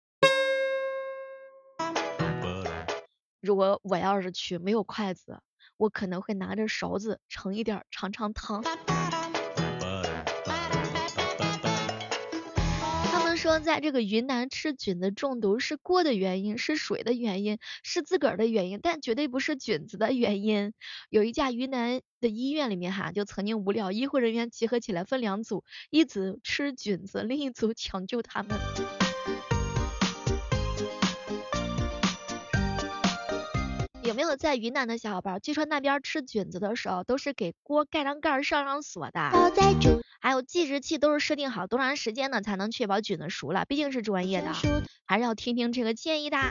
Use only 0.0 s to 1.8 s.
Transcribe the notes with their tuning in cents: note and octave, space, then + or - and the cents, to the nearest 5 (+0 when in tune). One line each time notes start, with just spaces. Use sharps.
C5 +40